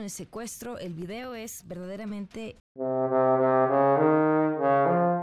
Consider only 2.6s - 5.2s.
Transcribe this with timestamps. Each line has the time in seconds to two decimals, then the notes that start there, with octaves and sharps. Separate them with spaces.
2.78 C3
3.09 C3
3.37 C3
3.68 C#3
3.97 D#3
4.57 C#3
4.86 F3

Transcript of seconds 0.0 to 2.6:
eh, secuestro. El video es verdaderamente